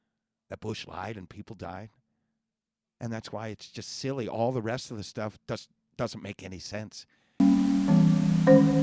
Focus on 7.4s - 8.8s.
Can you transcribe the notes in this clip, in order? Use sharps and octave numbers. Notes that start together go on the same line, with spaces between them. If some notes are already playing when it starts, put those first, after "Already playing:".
Already playing: G3 A#3 C#4
E3 G3 B3
D#3 G#3 C#4 C5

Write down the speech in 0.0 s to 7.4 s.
That Bush lied and people died? And that's why it's just silly. All the rest of the stuff does, doesn't make any sense